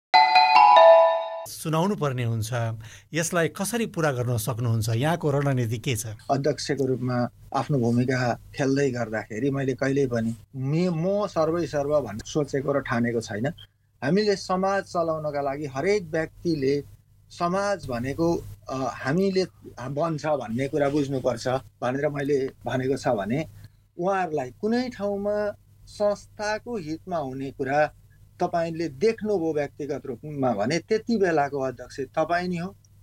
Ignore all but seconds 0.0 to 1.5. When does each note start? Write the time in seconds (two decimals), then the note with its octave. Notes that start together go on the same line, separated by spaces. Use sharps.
0.14 F#5 A5
0.35 F#5 A5
0.55 G#5 B5
0.76 E5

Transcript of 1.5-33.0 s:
सुनाउनु पर्ने हुन्छ। यसलाई कसरी पुरा गर्न सक्नुहुन्छ? यहाँको रणनीति के छ? अध्यक्षको रूपमा आफ्नो भूमिका खेल्दै गर्दाखेरि मैले कहिल्यै पनि म सर्वै सर्व भन्ने सोचेको र ठानेको छैन। हामीले समाज चलाउनका लागि हरेक व्यक्तिले समाज भनेको हामीले बन्छ भन्ने कुरा बुझ्नुपर्छ भनेर मैले भनेको छ भने उहाँहरूलाई कुनै ठाउँमा संस्थाको हितमा हुने कुरा तपाईँले देख्नुभयो व्यक्तिगत रूपमा भने त्यति बेलाको अध्यक्ष तपाईँ नै हो।